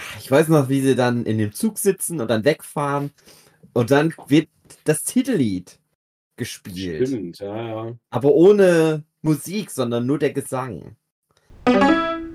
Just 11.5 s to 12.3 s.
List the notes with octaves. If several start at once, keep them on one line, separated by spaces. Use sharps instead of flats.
B3
G3
C#4
E4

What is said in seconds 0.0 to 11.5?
ich weiß noch, wie sie dann in dem Zug sitzen und dann wegfahren. Und dann wird das Titellied gespielt. Stimmt, ja, ja. Aber ohne Musik, sondern nur der Gesang.